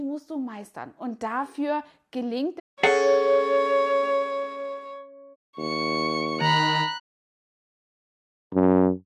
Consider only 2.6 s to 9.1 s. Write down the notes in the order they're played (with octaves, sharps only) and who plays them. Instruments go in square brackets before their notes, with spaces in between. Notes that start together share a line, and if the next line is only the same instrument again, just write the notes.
[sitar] C#4 [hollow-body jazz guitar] G#4 A4 F#5 [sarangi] C#5
[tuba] D#2 [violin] C#6 C#7
[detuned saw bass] D#3 [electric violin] A#5 B5 [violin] F#6
[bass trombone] F#2